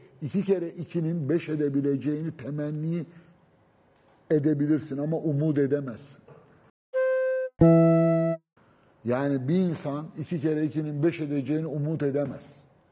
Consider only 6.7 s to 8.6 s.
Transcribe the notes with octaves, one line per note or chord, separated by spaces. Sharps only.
C5
E3 E5